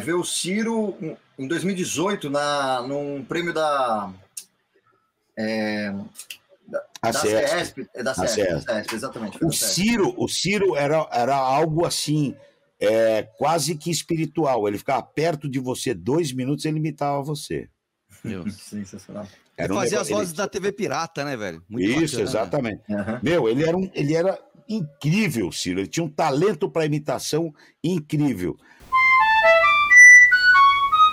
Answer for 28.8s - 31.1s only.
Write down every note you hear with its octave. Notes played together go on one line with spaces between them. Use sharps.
C6
A5
E5
D6
B6
F#6
C#6
D#6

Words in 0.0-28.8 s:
ver o Ciro em 2018 na, num prêmio da. É, da, CESP. É da CESP, exatamente. O Ciro, o Ciro era, era algo assim, é, quase que espiritual. Ele ficava perto de você dois minutos e ele imitava você. Meu, sensacional. Era um fazia negócio, as vozes ele... da TV Pirata, né, velho? Muito Isso, bacana, exatamente. Né? Meu, ele era, um, ele era incrível, Ciro. Ele tinha um talento para imitação incrível.